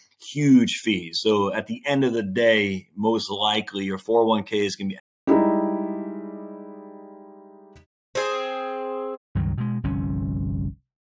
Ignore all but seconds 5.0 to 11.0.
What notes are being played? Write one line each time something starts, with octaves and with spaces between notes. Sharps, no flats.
G3 G#3 D#4 E4 G4
C4 G#4
C#2 G2 D#3 F#3
B2 G#3
G1 C2 F3 C#4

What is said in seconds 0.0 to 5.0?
huge fees. So at the end of the day, most likely your 401k is going to be